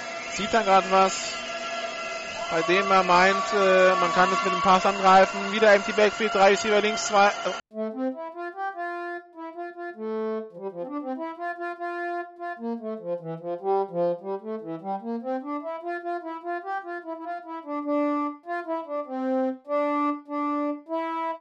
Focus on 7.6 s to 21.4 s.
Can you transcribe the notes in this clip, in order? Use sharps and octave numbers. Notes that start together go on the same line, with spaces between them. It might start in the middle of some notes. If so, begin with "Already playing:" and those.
A3
C4
E4
F4
G4
F4
E4
F4
F4
A3
F3
G3
F3
C4
D4
C4
E4
F4
F4
F4
F4
A#3
A3
F3
E3
F3
G3
F3
G3
A3
E3
G3
A#3
C4
D4
E4
F4
F4
E4
F4
G4
F4
E4
E4
F4
E4
D4
D4
F4
E4
D4
C4
D4
D4
E4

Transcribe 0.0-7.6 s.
sieht er gerade was, bei dem er meint, äh, man kann es mit dem Pass angreifen. Wieder empty Backfield, drei Receiver links, zwei,